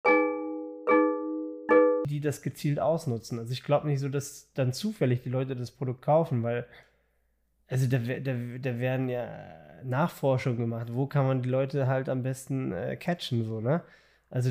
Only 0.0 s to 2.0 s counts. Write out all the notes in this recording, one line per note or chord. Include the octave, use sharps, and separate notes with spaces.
D#4 G#4 B4 G#5
D#4 G#4 B4
D#4 G#4 B4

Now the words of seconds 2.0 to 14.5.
die das gezielt ausnutzen. Also ich glaube nicht so, dass dann zufällig die Leute das Produkt kaufen, weil also da, da, da werden ja Nachforschungen gemacht. Wo kann man die Leute halt am besten äh, catchen, so, ne? Also